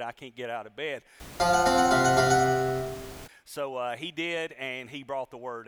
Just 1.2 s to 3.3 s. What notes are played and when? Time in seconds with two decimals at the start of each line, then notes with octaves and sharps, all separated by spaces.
1.40 F3 F5
1.53 F#5
1.66 C4 F5
1.78 F#5
1.91 C3 F5
2.05 F#5
2.17 C3 F5
2.30 F#5